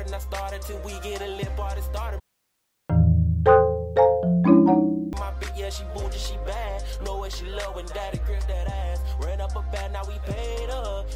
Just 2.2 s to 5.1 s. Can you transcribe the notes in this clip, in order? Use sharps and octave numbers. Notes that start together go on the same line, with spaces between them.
E2 A2 D#3 E3
A4 C5 G5 C6 D#6 F#6
A4 C5 F5 G#5 A#5
F3
G#3 C#4 D4 E4 C#5
D#4 C#5 F#5 A#5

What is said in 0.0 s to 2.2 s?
And I started till we get a lit party started.